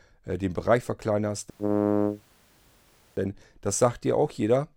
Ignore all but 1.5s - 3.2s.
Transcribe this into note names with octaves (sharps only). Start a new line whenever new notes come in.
G#2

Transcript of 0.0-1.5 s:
äh, den Bereich verkleinerst?